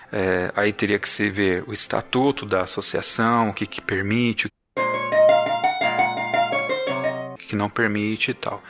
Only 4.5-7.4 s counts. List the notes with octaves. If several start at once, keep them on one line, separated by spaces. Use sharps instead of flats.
A#2 G#3 C5
C#5
D#5
F5
F5
F#5
A#2 G#3 F5
F#5
F5
F5
C#5
C5
C3 F#3 C#5
D#5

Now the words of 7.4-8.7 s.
que, que não permite e tal.